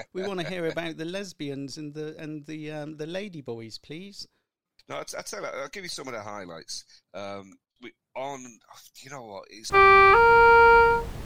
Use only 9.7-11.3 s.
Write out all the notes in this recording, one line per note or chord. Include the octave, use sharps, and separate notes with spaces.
G4
A#4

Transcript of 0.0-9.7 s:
We want to hear about the lesbians and the and the um, the lady boys, please. No, I, I tell you, I'll give you some of the highlights. Um, on, you know what? It's